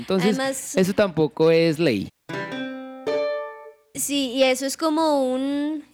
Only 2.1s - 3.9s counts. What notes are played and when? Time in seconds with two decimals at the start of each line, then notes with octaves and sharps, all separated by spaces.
2.29 E3 G3
2.52 C4
3.07 A4 D5